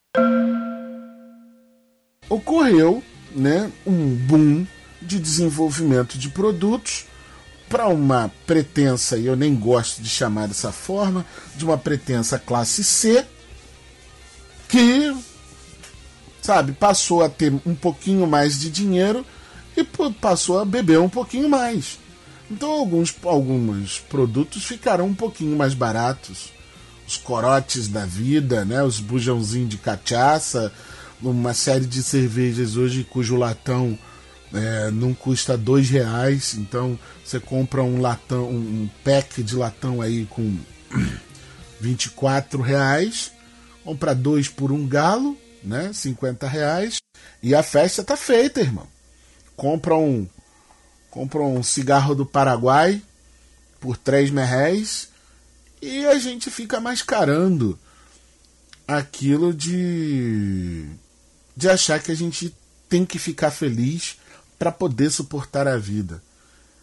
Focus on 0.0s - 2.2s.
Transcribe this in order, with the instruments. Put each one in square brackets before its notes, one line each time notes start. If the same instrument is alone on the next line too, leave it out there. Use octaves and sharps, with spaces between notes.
[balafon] A#3 C5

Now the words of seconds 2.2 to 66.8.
ocorreu né, um boom de desenvolvimento de produtos para uma pretensa, e eu nem gosto de chamar dessa forma, de uma pretensa classe C, que, sabe, passou a ter um pouquinho mais de dinheiro e passou a beber um pouquinho mais. Então, alguns, alguns produtos ficaram um pouquinho mais baratos os corotes da vida, né? Os bujãozinhos de cachaça, uma série de cervejas hoje cujo latão é, não custa dois reais, então você compra um latão, um pack de latão aí com 24 reais, compra dois por um galo, né? 50 reais. E a festa tá feita, irmão. Compra um, compra um cigarro do Paraguai por 3 merréis e a gente fica mascarando aquilo de de achar que a gente tem que ficar feliz para poder suportar a vida.